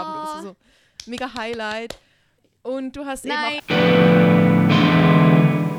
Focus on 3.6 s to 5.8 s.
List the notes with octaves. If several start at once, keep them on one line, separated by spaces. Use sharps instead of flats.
A2 D3 F3 B3 B4 D5
D3 E3 G#3 B3 E5 C6